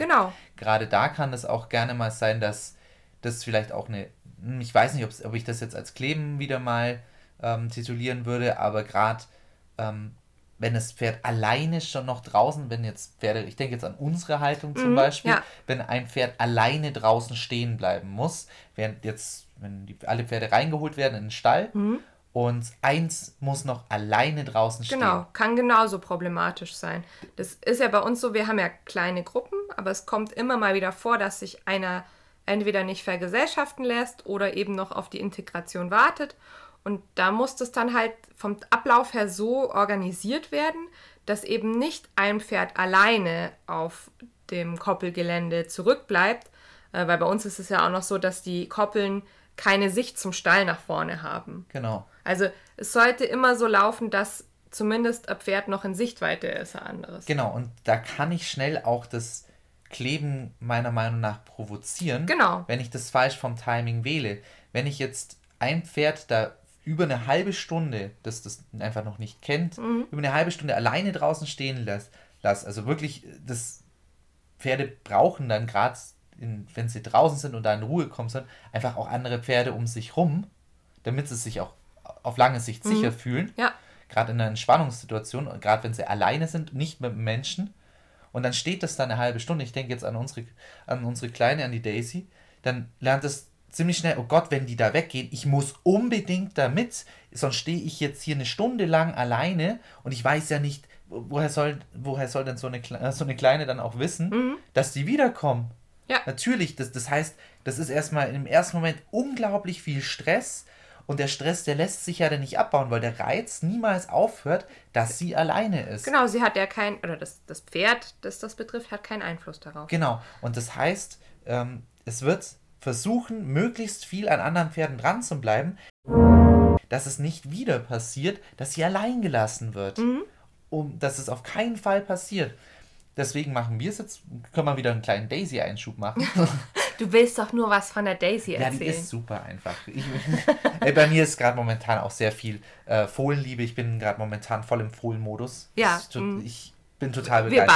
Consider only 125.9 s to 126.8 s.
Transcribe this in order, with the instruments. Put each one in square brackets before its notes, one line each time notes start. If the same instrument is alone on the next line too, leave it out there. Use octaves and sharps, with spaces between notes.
[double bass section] A#1 E2 G2 A#2 C#3 A#3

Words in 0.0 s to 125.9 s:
Genau. Gerade da kann es auch gerne mal sein, dass das vielleicht auch eine, hm, ich weiß nicht, ob ich das jetzt als Kleben wieder mal ähm, titulieren würde, aber gerade ähm, wenn das Pferd alleine schon noch draußen, wenn jetzt Pferde, ich denke jetzt an unsere Haltung zum mhm, Beispiel, ja. wenn ein Pferd alleine draußen stehen bleiben muss, während jetzt, wenn die, alle Pferde reingeholt werden in den Stall mhm. Und eins muss noch alleine draußen stehen. Genau, kann genauso problematisch sein. Das ist ja bei uns so, wir haben ja kleine Gruppen, aber es kommt immer mal wieder vor, dass sich einer entweder nicht vergesellschaften lässt oder eben noch auf die Integration wartet. Und da muss das dann halt vom Ablauf her so organisiert werden, dass eben nicht ein Pferd alleine auf dem Koppelgelände zurückbleibt, äh, weil bei uns ist es ja auch noch so, dass die Koppeln keine Sicht zum Stall nach vorne haben. Genau. Also es sollte immer so laufen, dass zumindest ein Pferd noch in Sichtweite ist, ein anderes. Genau, und da kann ich schnell auch das Kleben meiner Meinung nach provozieren, Genau. wenn ich das falsch vom Timing wähle. Wenn ich jetzt ein Pferd da über eine halbe Stunde, das das einfach noch nicht kennt, Mhm. über eine halbe Stunde alleine draußen stehen lasse, lass, also wirklich, das Pferde brauchen dann gerade, wenn sie draußen sind und da in Ruhe kommen sollen, einfach auch andere Pferde um sich rum, damit sie sich auch auf lange Sicht sicher fühlen. Ja, Gerade in einer Entspannungssituation, gerade wenn sie alleine sind, nicht mit Menschen. Und dann steht das da eine halbe Stunde. Ich denke jetzt an unsere, an unsere Kleine, an die Daisy. Dann lernt es ziemlich schnell, oh Gott, wenn die da weggehen, ich muss unbedingt da mit, sonst stehe ich jetzt hier eine Stunde lang alleine und ich weiß ja nicht, wo- woher soll, woher soll denn so eine, so eine Kleine dann auch wissen, dass die wiederkommen. Ja. Natürlich, das, das heißt, das ist erstmal im ersten Moment unglaublich viel Stress und der Stress, der lässt sich ja dann nicht abbauen, weil der Reiz niemals aufhört, dass sie alleine ist. genau, sie hat ja kein, oder das, das Pferd, das das betrifft, hat keinen Einfluss darauf. Genau. Und das heißt, ähm, es wird versuchen, möglichst viel an anderen Pferden dran zu bleiben,